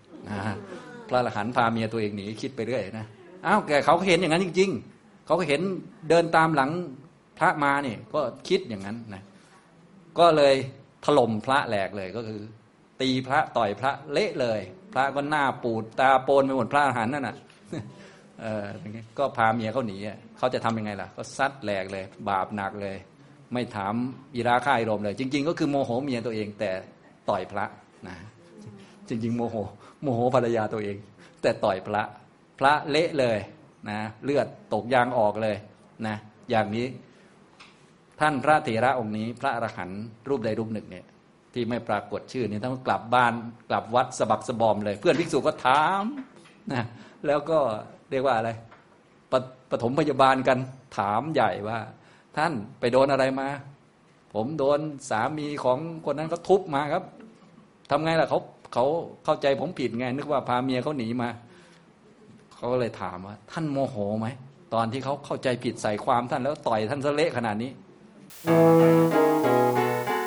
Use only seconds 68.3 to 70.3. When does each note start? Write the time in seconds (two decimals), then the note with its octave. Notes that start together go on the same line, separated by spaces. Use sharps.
68.46 A2 E3 G#3 B3 E4
68.79 A2 G#3 B3 E4
69.10 D#3 G#3 C#4 E4 G#4
69.43 B2 G#3 C#4 E4 G#4
69.75 G#3 B3 F#4 A4
70.07 G#3 B3 F#4 A4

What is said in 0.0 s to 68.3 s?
นะพระอรหันต์พาเมียตัวเองหนีคิดไปเรื่อยนะอ้าวแกเขาเห็นอย่างนั้นจริง ๆ เขาก็เห็นเดินตามหลังพระมาเนี่ยก็คิดอย่างนั้นนะก็เลยถล่มพระแหลกเลยก็คือตีพระต่อยพระเละเลยพระก็หน้าปูดตาโปนไปหมดพระอรหันนั่นน่ะเออก็พาเมียเขาหนีเขาจะทำยังไงล่ะ ก็ซัดแหลกเลย บาปหนักเลยไม่ถามอิราค่ายรมเลย จริง ๆ ก็คือโมโหเมียตัวเองแต่ต่อยพระนะจริง ๆ โมโหโมโหภรรยาตัวเองแต่ต่อยพระพระเละเลยนะเลือดตกยางออกเลยนะอย่างนี้ท่านพระเถระองค์นี้ พระอรหันต์รูปใดรูปหนึ่งเนี่ยที่ไม่ปรากฏชื่อนี่ต้องกลับบ้านกลับวัดสะบักสะบอมเลย เพื่อนภิกษุก็ถามนะแล้วก็เรียกว่าอะไรปปฐมพยาบาลกันถามใหญ่ว่าท่านไปโดนอะไรมาผมโดนสามีของคนนั้นเขาทุบมาครับทำไงล่ะเขาเขาเข้าใจผมผิดไง นึกว่าพาเมียเขาหนีมาเขาก็เลยถามว่า ท่านโมโหไหมตอนที่เขาเข้าใจผิดใส่ความท่านแล้วต่อยท่านสะเละขนาดนี้